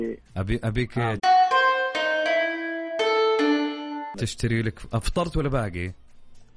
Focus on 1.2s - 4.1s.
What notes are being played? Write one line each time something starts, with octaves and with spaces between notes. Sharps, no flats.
F#4
C5
D#4
E4
A4
D4